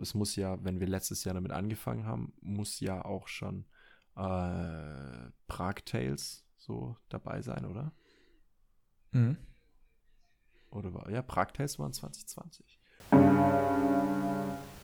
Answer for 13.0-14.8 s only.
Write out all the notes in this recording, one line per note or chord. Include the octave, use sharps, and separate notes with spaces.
G2 C#3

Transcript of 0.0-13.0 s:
es muss ja, wenn wir letztes Jahr damit angefangen haben, muss ja auch schon äh, Prague Tales so dabei sein, oder? Mhm. Oder war, ja, Prague Tales waren 2020.